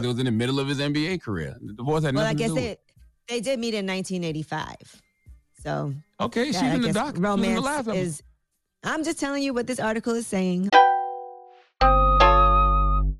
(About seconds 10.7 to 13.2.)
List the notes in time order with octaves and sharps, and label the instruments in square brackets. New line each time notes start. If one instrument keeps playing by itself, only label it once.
[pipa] F#4 B4 G5
[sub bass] G1 [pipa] C4 [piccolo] D#6
[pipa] F4 A4 C#5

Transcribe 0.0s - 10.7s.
it was in the middle of his NBA career. The divorce had Well, nothing I guess to do. with it. they they did meet in 1985. So Okay, she's in the doc. She was in the Romance is. I'm just telling you what this article is saying.